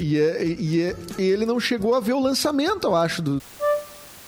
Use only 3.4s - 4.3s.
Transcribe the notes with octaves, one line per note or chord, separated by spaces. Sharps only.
D5